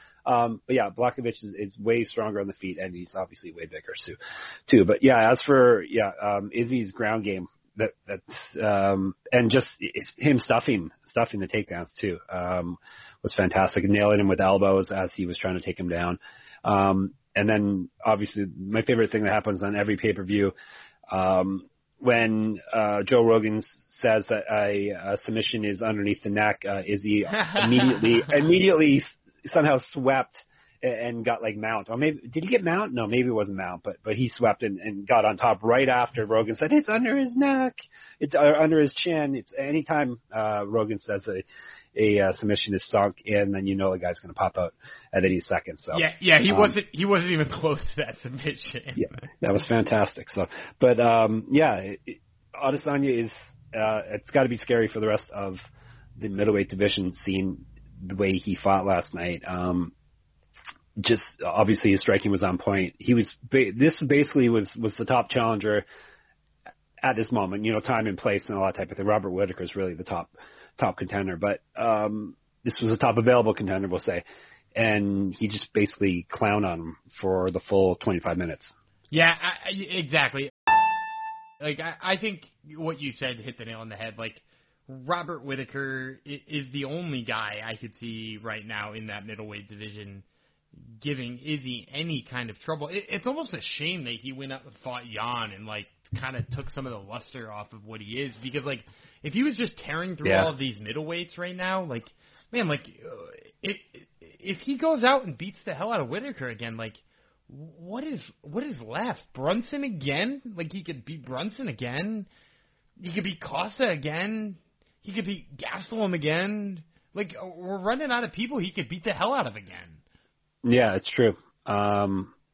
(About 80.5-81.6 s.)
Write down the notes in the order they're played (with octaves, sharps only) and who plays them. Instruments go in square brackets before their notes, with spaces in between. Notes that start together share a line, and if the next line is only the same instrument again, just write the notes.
[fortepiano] A5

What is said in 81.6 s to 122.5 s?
Like I, I think what you said hit the nail on the head. Like Robert Whitaker is the only guy I could see right now in that middleweight division giving Izzy any kind of trouble. It, it's almost a shame that he went up and fought Jan and like kind of took some of the luster off of what he is because like if he was just tearing through Yeah. all of these middleweights right now, like man, like uh, if if he goes out and beats the hell out of Whitaker again, like what is what is left? Brunson again? Like he could beat Brunson again. He could beat Costa again. He could beat Gastelum again. Like we're running out of people he could beat the hell out of again. Yeah, it's true. Um,